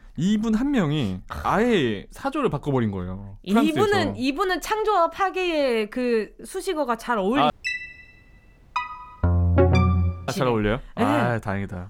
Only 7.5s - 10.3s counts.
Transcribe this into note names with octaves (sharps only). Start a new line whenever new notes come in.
B6 E7
B5 D#6
F2
B2 C#4 F#4
B2 F#3 D6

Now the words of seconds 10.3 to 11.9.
아, 잘 어울려요? 네. 아, 다행이다.